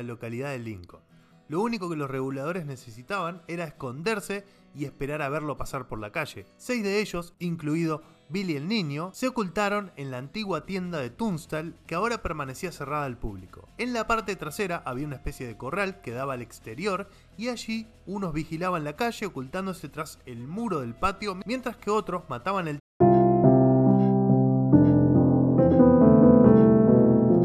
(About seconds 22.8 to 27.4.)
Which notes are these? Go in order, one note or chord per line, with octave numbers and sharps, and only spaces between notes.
C2 F4
C3
G3
C3
F1 D4
F2
E2 C4
C4
B3
D3 A3
B3
C2 A3
B2
F3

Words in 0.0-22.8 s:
localidad de Lincoln. Lo único que los reguladores necesitaban era esconderse y esperar a verlo pasar por la calle. Seis de ellos, incluido Billy el niño, se ocultaron en la antigua tienda de Tunstall que ahora permanecía cerrada al público. En la parte trasera había una especie de corral que daba al exterior y allí unos vigilaban la calle ocultándose tras el muro del patio mientras que otros mataban el